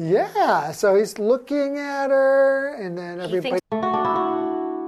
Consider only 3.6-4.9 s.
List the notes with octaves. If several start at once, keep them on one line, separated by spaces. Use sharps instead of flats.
A3
F#4
D4
E4
F#4